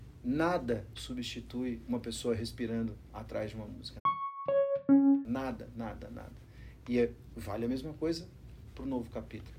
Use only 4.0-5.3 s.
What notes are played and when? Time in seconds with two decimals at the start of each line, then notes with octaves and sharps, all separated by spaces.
4.05 C#6
4.48 C#5
4.89 C#4